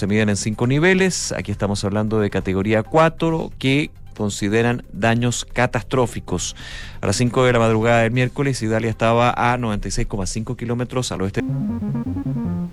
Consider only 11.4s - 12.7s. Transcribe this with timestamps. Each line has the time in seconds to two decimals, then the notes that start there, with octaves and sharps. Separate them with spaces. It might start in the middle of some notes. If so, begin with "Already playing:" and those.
Already playing: C4
11.49 C#3
11.61 G#3
11.68 F#2 A#3
11.81 G#3
11.88 C#3
11.94 A#3
12.06 F#2 C4
12.16 C#4
12.25 C#3 C4
12.35 A#3
12.45 F#2 F3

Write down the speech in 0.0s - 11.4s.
se miden en cinco niveles. Aquí estamos hablando de categoría 4, que consideran daños catastróficos. A las 5 de la madrugada del miércoles, Idalia estaba a 96,5 kilómetros al oeste